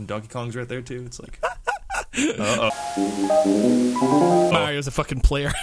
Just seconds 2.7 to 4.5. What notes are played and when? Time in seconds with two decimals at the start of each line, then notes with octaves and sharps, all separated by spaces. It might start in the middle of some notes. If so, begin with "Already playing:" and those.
Already playing: F5 G#5
2.97 G2
3.05 G#2
3.16 G2
3.24 G#5
3.30 D#5 G5
3.44 G2
3.53 G#2
3.63 B2
3.96 B5
4.01 C3 F5 G#5
4.11 D3 G5 B5
4.21 F3 F5 G#5
4.31 D#5 G5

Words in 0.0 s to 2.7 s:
Donkey Kong's right there too. It's like, uh-oh.